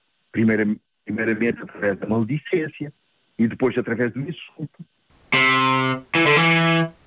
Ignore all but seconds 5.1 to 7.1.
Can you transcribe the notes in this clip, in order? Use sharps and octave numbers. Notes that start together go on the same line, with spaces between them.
C3
E3
D3
E3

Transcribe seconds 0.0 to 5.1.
Primeiramente, primeiramente através da maldicência e depois através do insulto,